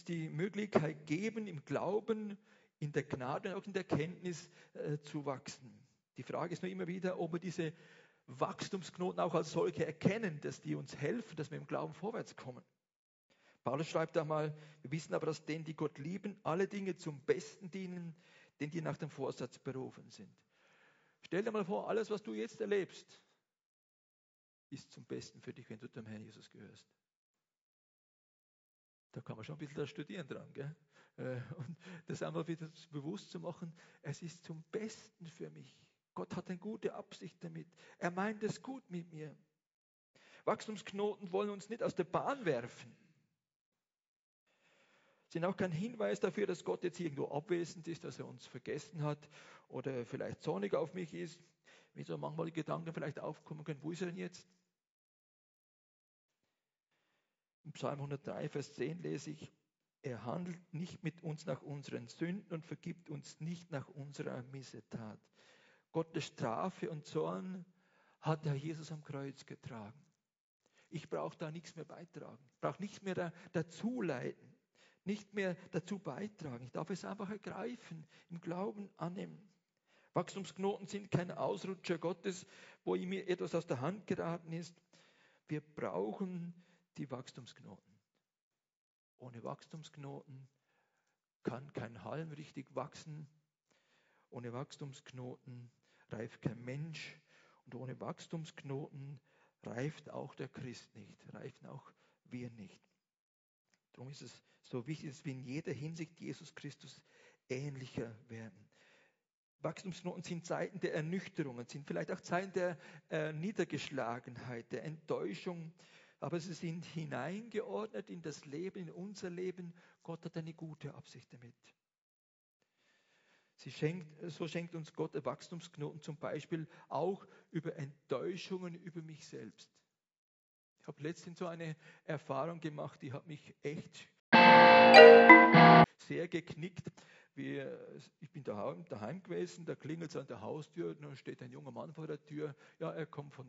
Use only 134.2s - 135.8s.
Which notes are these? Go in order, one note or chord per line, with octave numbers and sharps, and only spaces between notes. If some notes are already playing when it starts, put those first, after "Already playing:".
A#3 C5 A5
A#4 D#5 G5
E4
E3 A#3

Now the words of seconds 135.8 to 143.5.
sehr geknickt. Wir, ich bin daheim, daheim gewesen, da klingelt es an der Haustür, da steht ein junger Mann vor der Tür. Ja, er kommt von